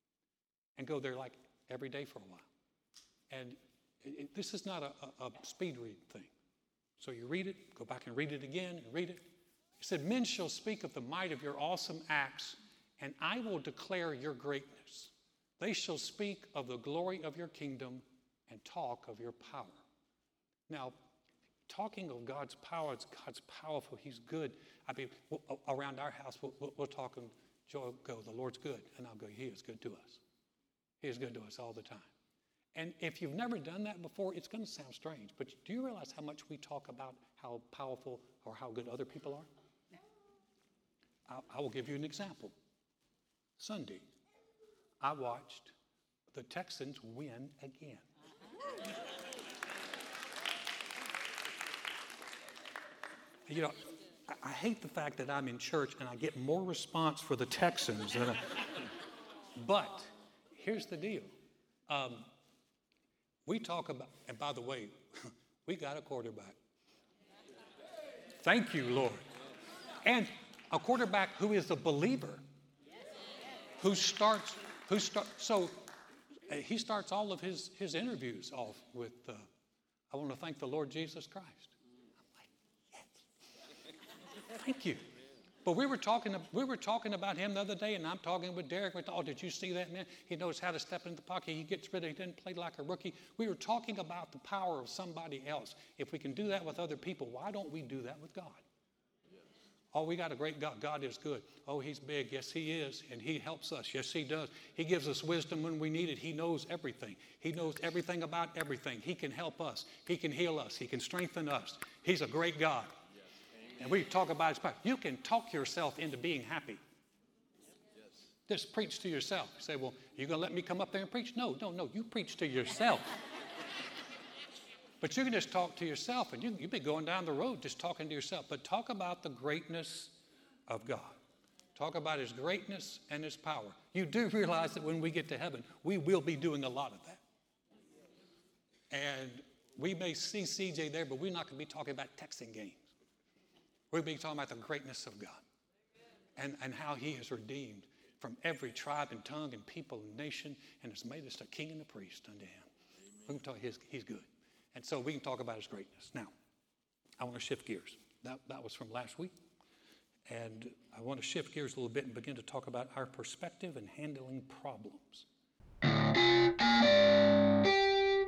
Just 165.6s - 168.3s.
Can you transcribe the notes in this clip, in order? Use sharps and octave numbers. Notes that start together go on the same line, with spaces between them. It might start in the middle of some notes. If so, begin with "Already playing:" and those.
D2 A2
F4 G#5
A#3 G#5
G#2 D5
G4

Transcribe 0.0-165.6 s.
And go there like every day for a while. And it, it, this is not a, a, a speed read thing. So you read it, go back and read it again, and read it, he said, Men shall speak of the might of your awesome acts, and I will declare your greatness. They shall speak of the glory of your kingdom and talk of your power. Now, talking of God's power, it's God's powerful. He's good. I mean, around our house, we'll, we'll talk and go, the Lord's good. And I'll go, He is good to us. He is good to us all the time. And if you've never done that before, it's going to sound strange. But do you realize how much we talk about how powerful or how good other people are? I, will give you an example. Sunday, I watched the Texans win again. You know, I hate the fact that I'm in church and I get more response for the Texans than I, but here's the deal. Um, we talk about, and by the way, we got a quarterback. Thank you, Lord. And a quarterback who is a believer, who starts, who start, so uh, he starts all of his, his interviews off with, uh, I want to thank the Lord Jesus Christ. I'm like, yes. Thank you. But we were talking, we were talking about him the other day, and I'm talking with Derek. Thought, oh, did you see that man? He knows how to step into the pocket. He gets rid of. He didn't play like a rookie. We were talking about the power of somebody else. If we can do that with other people, why don't we do that with God? Oh, we got a great God. God is good. Oh, He's big. Yes, He is. And He helps us. Yes, He does. He gives us wisdom when we need it. He knows everything. He knows everything about everything. He can help us. He can heal us. He can strengthen us. He's a great God. And we talk about His power. You can talk yourself into being happy. Just preach to yourself. You say, well, you going to let me come up there and preach? No, no, no. You preach to yourself. But you can just talk to yourself, and you, you've been going down the road just talking to yourself. But talk about the greatness of God. Talk about His greatness and His power. You do realize that when we get to heaven, we will be doing a lot of that. And we may see CJ there, but we're not going to be talking about Texans games. We're going to be talking about the greatness of God and, and how He has redeemed from every tribe and tongue and people and nation and has made us a king and a priest unto Him. We're going to talk his, He's good. And so we can talk about his greatness. Now, I want to shift gears. That, that was from last week. And I want to shift gears a little bit and begin to talk about our perspective and handling problems.